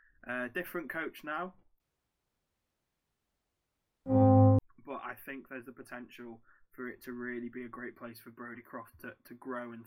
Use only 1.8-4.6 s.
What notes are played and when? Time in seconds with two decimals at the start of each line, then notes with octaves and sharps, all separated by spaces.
4.09 G#2 C4